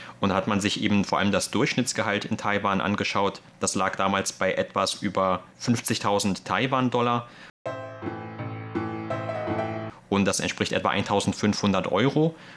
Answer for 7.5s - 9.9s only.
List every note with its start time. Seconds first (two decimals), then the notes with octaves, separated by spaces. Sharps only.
7.66 A1 C5 E5
8.02 A2 E3
8.39 A1
8.75 A2 E3
9.10 A1 C5 E5
9.29 E5
9.34 D#5 F#5
9.47 A2 E3 F#5
9.58 E5 G5